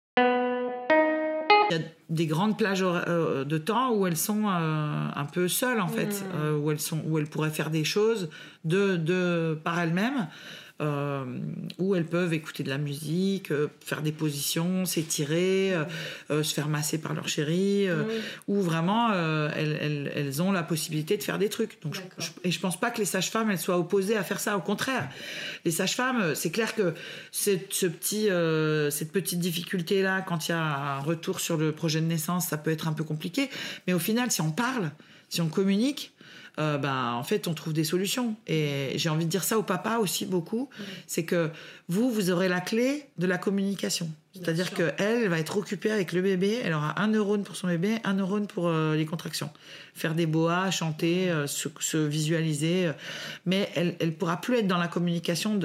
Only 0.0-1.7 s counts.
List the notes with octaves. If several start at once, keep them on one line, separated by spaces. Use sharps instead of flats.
B3
D#4
G#4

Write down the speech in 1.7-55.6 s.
y a des grandes plages de temps où elles sont un peu seules, en fait, mmh. où elles sont, où elles pourraient faire des choses de, de par elles-mêmes. Euh, où elles peuvent écouter de la musique, euh, faire des positions, s'étirer, euh, se faire masser par leur chéri, où vraiment elles, elles, ont la possibilité de faire des trucs. Donc, et je pense pas que les sages-femmes elles soient opposées à faire ça. Au contraire, les sages-femmes, c'est clair que cette, ce petit, cette petite difficulté là, quand il y a un retour sur le projet de naissance, ça peut être un peu compliqué. Mais au final, si on parle, si on communique, euh, ben en fait on trouve des solutions. Et j'ai envie de dire ça au papa aussi beaucoup, c'est que vous vous aurez la clé de la communication. C'est-à-dire que elle va être occupée avec le bébé, elle aura un neurone pour son bébé, un neurone pour euh, les contractions, faire des boas, chanter, euh, se, visualiser, mais elle elle pourra plus être dans la communication